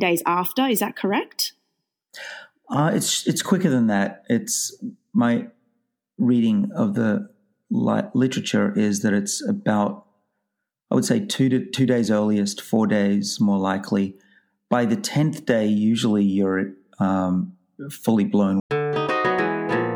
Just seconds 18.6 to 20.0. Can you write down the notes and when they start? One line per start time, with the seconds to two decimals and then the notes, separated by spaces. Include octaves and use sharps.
18.71 D3
18.93 D#4 G4
19.08 D#4 F#4 C5 D#5
19.25 F#3 B3
19.38 E3 G#3
19.69 A#2 F3 B3